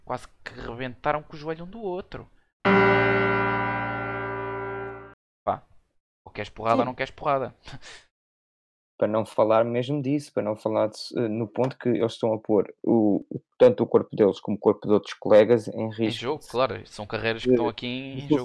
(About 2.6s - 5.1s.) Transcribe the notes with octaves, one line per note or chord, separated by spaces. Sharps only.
A#1 G3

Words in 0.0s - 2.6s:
Quase que rebentaram com o joelho um do outro.